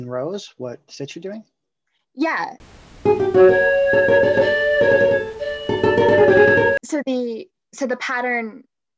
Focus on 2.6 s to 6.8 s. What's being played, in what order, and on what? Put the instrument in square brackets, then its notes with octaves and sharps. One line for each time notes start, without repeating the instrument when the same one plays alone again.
[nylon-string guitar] G#4
G4
[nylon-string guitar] F#4 [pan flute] C#5
[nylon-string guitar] A#4 [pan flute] C#5
[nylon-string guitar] A4
A#4
[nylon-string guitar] A4 [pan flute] D5
[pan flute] C#5
[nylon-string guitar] A4 [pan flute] D5
[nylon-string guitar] A#4 [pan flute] C#5
[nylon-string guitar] A4
[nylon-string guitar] A#4 [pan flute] C#5
[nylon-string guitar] A4
[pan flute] D5
[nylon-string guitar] A4
A4
A#4
A4
G#4
[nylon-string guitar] G4 [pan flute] C#5
[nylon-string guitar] G#4
A4
A#4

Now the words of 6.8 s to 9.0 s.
So the so the pattern